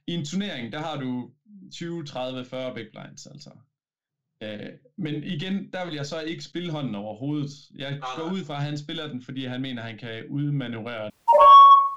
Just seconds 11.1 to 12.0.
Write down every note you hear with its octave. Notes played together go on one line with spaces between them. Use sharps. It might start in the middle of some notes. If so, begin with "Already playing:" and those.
A#5
D5
C#6